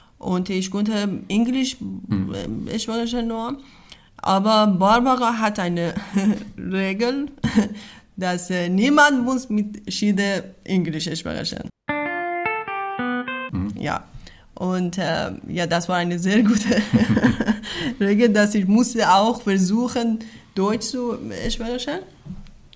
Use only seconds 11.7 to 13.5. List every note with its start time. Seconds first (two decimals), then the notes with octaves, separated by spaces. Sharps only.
11.89 D4
12.06 F4
12.46 A4
12.68 G4
12.99 B3
13.28 C5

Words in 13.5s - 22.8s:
Mhm. Ja. Und äh, ja, das war eine sehr gute Regel, dass ich musste auch versuchen, Deutsch zu sprechen.